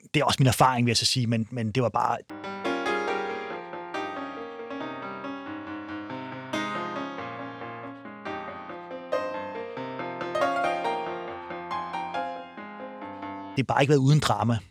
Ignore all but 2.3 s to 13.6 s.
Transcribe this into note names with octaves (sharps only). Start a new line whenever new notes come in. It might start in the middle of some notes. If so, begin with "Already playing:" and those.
Already playing: G#2 G3
G3
A#3 C#4 F4
G3 F4 G#4
G3 G4 A#4
A#3
F3
F3
G2 D#4 G4
C#4
A#3
A#3
C#4
C3 D#4
G3
C#4
G#2
G#2
G#2
C3
C3
G#3 D#4
F3
C#4
A#2
C#4
A#2
C#4
G#3
F2 D#4 G4
F2
F3
C4
G2 C5 D#5
G2
A#3
C3
F3
F3
D#5
C#4 C#5 F5
F5
F3 D#5 G5
A#3 G5 A#5
F3
F2
F3
F2 G#5 C6
F3 G5 A#5
C4 F5 G#5
C4
G#3
C4
G2
G2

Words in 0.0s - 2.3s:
Det er også min erfaring, vil jeg så sige, men, men det, var bare, det